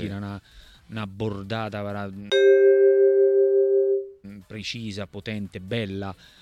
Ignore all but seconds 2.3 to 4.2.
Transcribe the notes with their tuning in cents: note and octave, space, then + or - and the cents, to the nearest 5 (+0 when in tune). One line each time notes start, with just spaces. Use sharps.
G4 +10 C5 +40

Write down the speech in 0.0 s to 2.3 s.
tira una, una bordata